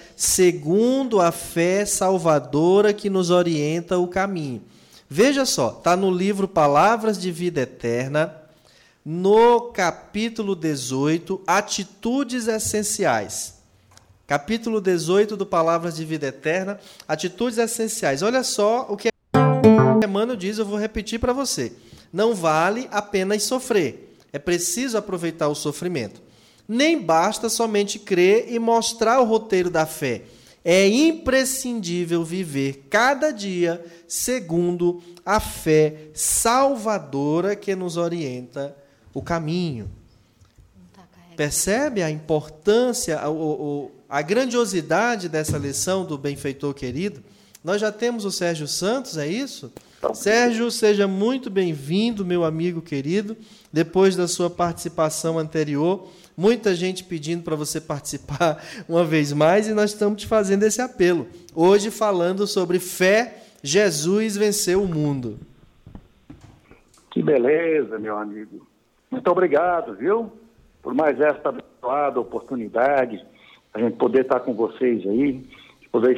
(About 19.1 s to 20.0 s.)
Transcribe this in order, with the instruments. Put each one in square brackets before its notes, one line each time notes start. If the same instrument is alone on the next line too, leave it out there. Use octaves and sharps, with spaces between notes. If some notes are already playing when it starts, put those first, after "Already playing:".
[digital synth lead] D3 [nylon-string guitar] C4
[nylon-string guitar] A3
[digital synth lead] C3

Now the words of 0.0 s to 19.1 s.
segundo a fé salvadora que nos orienta o caminho. Veja só, está no livro Palavras de Vida Eterna, no capítulo 18, Atitudes Essenciais. Capítulo 18 do Palavras de Vida Eterna, Atitudes Essenciais. Olha só o que